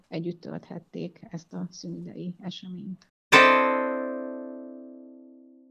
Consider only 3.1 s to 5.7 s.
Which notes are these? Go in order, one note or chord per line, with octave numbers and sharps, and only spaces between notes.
C4 D4 E4 A4 C5 D#5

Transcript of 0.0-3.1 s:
együtt tölthették ezt a szünidei eseményt.